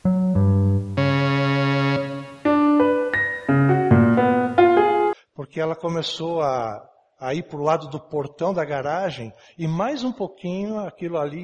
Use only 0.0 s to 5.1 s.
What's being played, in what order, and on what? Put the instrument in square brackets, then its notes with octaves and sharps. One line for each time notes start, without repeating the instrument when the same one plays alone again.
[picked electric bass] F#3
G2
[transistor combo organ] C#3
[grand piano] D4
B4
A#6
C#3
F#4
A#2
B3
F4
G#4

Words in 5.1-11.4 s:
porque ela começou a a ir para o lado do portão da garagem e mais um pouquinho aquilo ali